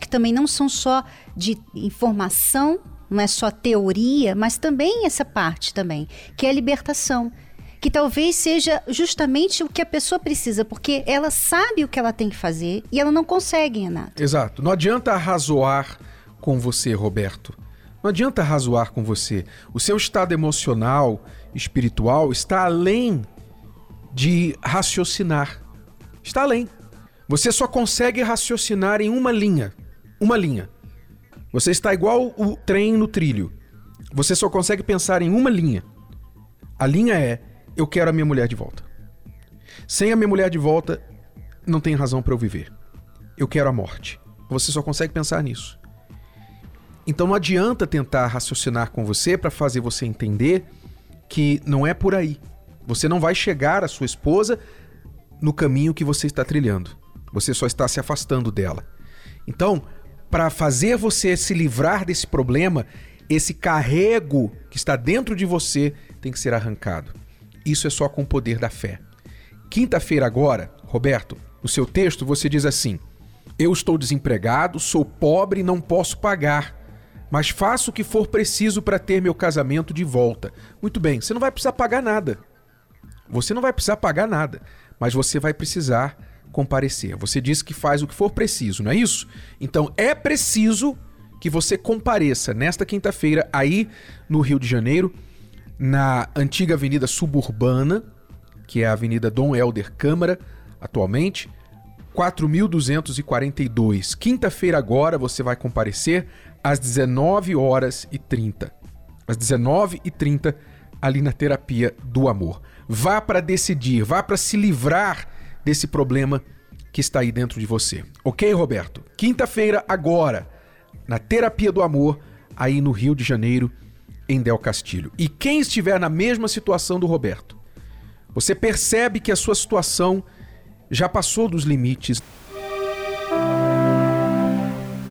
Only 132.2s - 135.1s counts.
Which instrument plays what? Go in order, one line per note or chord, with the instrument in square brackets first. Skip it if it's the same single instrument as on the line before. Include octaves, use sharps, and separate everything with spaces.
[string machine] G4 D#5 D6
[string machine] C3 G3 [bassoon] E4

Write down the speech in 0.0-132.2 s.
que também não são só de informação, não é só teoria, mas também essa parte também, que é a libertação que talvez seja justamente o que a pessoa precisa, porque ela sabe o que ela tem que fazer e ela não consegue, Renato. Exato. Não adianta razoar com você, Roberto. Não adianta razoar com você. O seu estado emocional, espiritual, está além de raciocinar. Está além. Você só consegue raciocinar em uma linha. Uma linha. Você está igual o trem no trilho. Você só consegue pensar em uma linha. A linha é eu quero a minha mulher de volta. Sem a minha mulher de volta, não tem razão para eu viver. Eu quero a morte. Você só consegue pensar nisso. Então não adianta tentar raciocinar com você para fazer você entender que não é por aí. Você não vai chegar à sua esposa no caminho que você está trilhando. Você só está se afastando dela. Então, para fazer você se livrar desse problema, esse carrego que está dentro de você tem que ser arrancado. Isso é só com o poder da fé. Quinta-feira agora, Roberto, no seu texto você diz assim: Eu estou desempregado, sou pobre e não posso pagar, mas faço o que for preciso para ter meu casamento de volta. Muito bem, você não vai precisar pagar nada. Você não vai precisar pagar nada, mas você vai precisar comparecer. Você disse que faz o que for preciso, não é isso? Então é preciso que você compareça nesta quinta-feira aí no Rio de Janeiro na antiga Avenida Suburbana, que é a Avenida Dom Helder Câmara, atualmente, 4242. Quinta-feira agora você vai comparecer às 19 horas e 30. Às 19 e 30 ali na terapia do amor. Vá para decidir, vá para se livrar desse problema que está aí dentro de você. OK, Roberto? Quinta-feira agora na terapia do amor aí no Rio de Janeiro em Del Castilho. E quem estiver na mesma situação do Roberto, você percebe que a sua situação já passou dos limites,